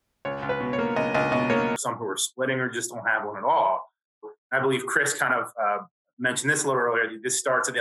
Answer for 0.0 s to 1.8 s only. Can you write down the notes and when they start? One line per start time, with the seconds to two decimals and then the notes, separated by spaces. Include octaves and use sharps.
0.25 C#2 C#5
0.42 C#2
0.49 B4
0.60 B2
0.73 C#5
0.78 A#3
0.96 C#2 D#5
1.14 C#2 D#5
1.32 B2 D#5
1.50 A#3 C#5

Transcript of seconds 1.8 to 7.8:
some who are splitting or just don't have one at all. I believe Chris kind of uh, mentioned this a little earlier. This starts at the